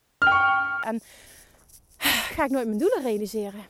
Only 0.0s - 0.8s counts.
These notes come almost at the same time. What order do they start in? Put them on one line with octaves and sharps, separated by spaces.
F6 G5 C#6